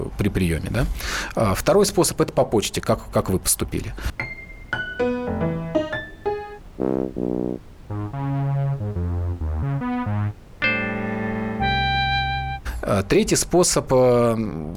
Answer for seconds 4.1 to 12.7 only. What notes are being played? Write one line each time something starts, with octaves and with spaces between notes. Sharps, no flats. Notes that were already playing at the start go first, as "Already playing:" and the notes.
C7
F#6
B3
F1
E3
D#4
A6
G#4
C2
B1
G#2
C#3
G#2
F2
D#2
C#3
B3
G#2
A2 G3 D4 C5
C2 C3 G5 B6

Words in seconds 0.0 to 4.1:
при приеме. Да? А, второй способ– это по почте, как, как вы поступили.